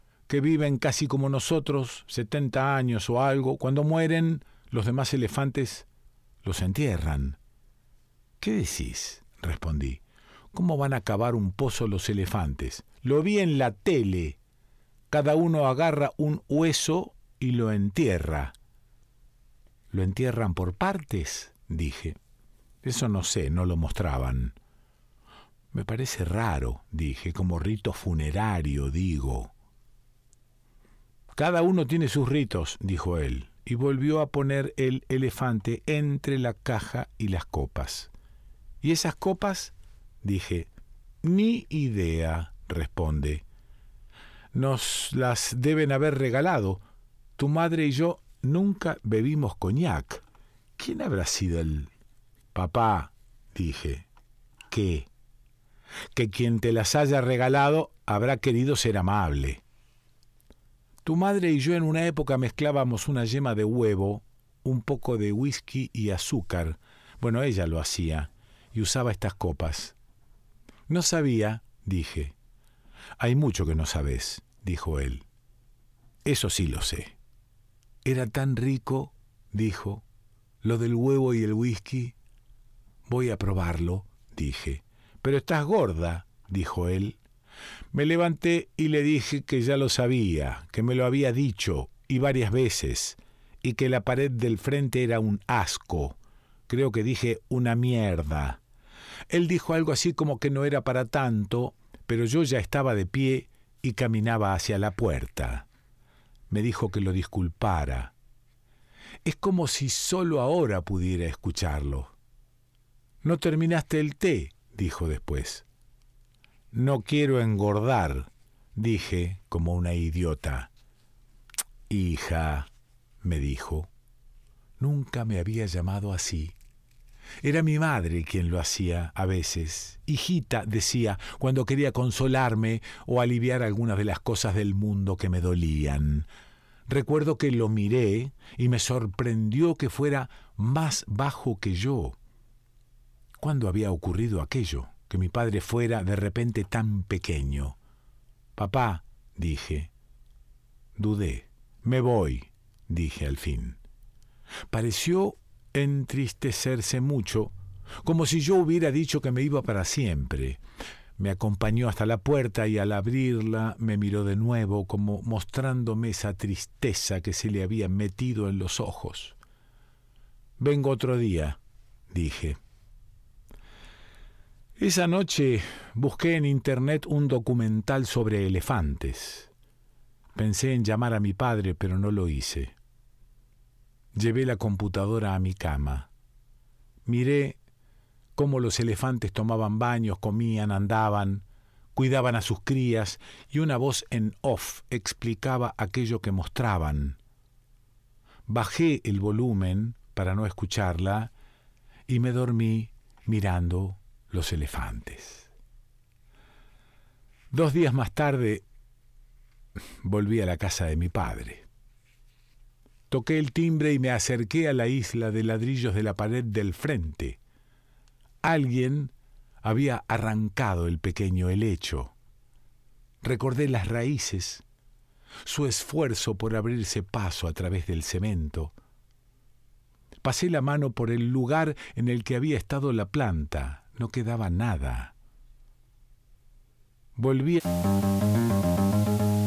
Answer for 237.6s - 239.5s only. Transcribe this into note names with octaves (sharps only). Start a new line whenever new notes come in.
F2
G2
G2
G#2
A#2
G2
F2
G2
G#2
G#2
G#2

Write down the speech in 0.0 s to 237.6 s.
que viven casi como nosotros, 70 años o algo, cuando mueren, los demás elefantes los entierran. ¿Qué decís? respondí. ¿Cómo van a cavar un pozo los elefantes? Lo vi en la tele. Cada uno agarra un hueso y lo entierra. ¿Lo entierran por partes? dije. Eso no sé, no lo mostraban. Me parece raro, dije, como rito funerario, digo. Cada uno tiene sus ritos, dijo él, y volvió a poner el elefante entre la caja y las copas. ¿Y esas copas? dije. Ni idea, responde. Nos las deben haber regalado. Tu madre y yo nunca bebimos coñac. ¿Quién habrá sido el... Papá, dije. ¿Qué? Que quien te las haya regalado habrá querido ser amable. Tu madre y yo en una época mezclábamos una yema de huevo, un poco de whisky y azúcar. Bueno, ella lo hacía y usaba estas copas. No sabía, dije. Hay mucho que no sabes, dijo él. Eso sí lo sé. Era tan rico, dijo, lo del huevo y el whisky. Voy a probarlo, dije. Pero estás gorda, dijo él. Me levanté y le dije que ya lo sabía, que me lo había dicho, y varias veces, y que la pared del frente era un asco. Creo que dije una mierda. Él dijo algo así como que no era para tanto, pero yo ya estaba de pie y caminaba hacia la puerta. Me dijo que lo disculpara. Es como si solo ahora pudiera escucharlo. No terminaste el té, dijo después. No quiero engordar, dije como una idiota. Hija, me dijo. Nunca me había llamado así. Era mi madre quien lo hacía a veces. Hijita, decía, cuando quería consolarme o aliviar algunas de las cosas del mundo que me dolían. Recuerdo que lo miré y me sorprendió que fuera más bajo que yo. ¿Cuándo había ocurrido aquello? Que mi padre fuera de repente tan pequeño. Papá, dije. Dudé. Me voy, dije al fin. Pareció entristecerse mucho, como si yo hubiera dicho que me iba para siempre. Me acompañó hasta la puerta y al abrirla me miró de nuevo como mostrándome esa tristeza que se le había metido en los ojos. Vengo otro día, dije. Esa noche busqué en Internet un documental sobre elefantes. Pensé en llamar a mi padre, pero no lo hice. Llevé la computadora a mi cama. Miré cómo los elefantes tomaban baños, comían, andaban, cuidaban a sus crías y una voz en off explicaba aquello que mostraban. Bajé el volumen para no escucharla y me dormí mirando los elefantes. Dos días más tarde volví a la casa de mi padre. Toqué el timbre y me acerqué a la isla de ladrillos de la pared del frente. Alguien había arrancado el pequeño helecho. Recordé las raíces, su esfuerzo por abrirse paso a través del cemento. Pasé la mano por el lugar en el que había estado la planta. No quedaba nada. Volví